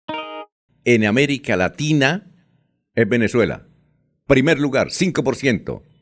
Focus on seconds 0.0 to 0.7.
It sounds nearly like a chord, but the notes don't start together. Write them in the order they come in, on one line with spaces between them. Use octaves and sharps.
D#4 A#4 D#5 G#4